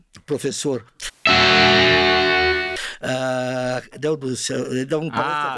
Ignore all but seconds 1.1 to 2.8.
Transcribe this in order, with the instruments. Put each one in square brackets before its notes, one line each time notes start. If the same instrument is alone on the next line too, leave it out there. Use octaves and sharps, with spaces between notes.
[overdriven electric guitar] F#4 E5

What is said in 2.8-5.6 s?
Ah, não, do, Cel- não, um palestra Ah.